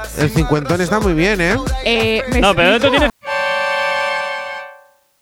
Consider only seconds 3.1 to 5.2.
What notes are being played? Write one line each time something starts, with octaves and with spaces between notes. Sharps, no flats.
C#5 D5 F#5 G5 A5 C6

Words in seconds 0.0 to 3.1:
el cincuentón está muy bien, ¿eh? Eh, ¿me No, pero dentro explico?